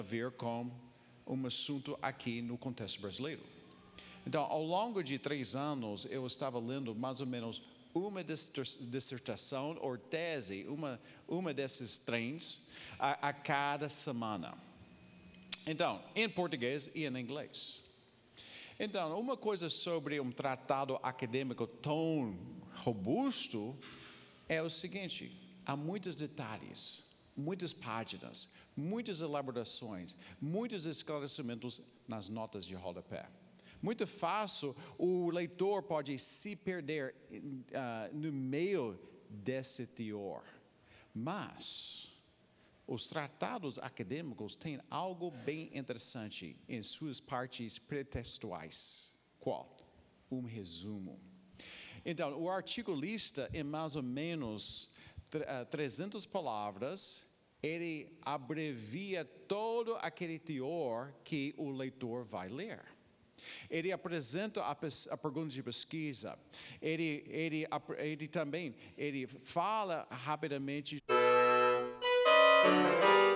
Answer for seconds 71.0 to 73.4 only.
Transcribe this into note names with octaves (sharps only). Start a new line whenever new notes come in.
B2 A4
B4
C#4 B4 C5 D5 D#5
D3 F#3
E3 F3 C5
G3 B3 G#4 A#4 B4 D5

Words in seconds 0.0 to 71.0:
a ver com um assunto aqui no contexto brasileiro. Então, ao longo de três anos, eu estava lendo mais ou menos uma dissertação ou tese, uma, uma desses trens, a, a cada semana. Então, em português e em inglês. Então, uma coisa sobre um tratado acadêmico tão robusto é o seguinte: há muitos detalhes, muitas páginas, muitas elaborações, muitos esclarecimentos nas notas de rodapé. Muito fácil, o leitor pode se perder uh, no meio desse teor. Mas, os tratados acadêmicos têm algo bem interessante em suas partes pretextuais. Qual? Um resumo. Então, o articulista, em mais ou menos 300 ah, palavras, ele abrevia todo aquele teor que o leitor vai ler. Ele apresenta a, a pergunta de pesquisa. Ele, ele, ele também ele fala rapidamente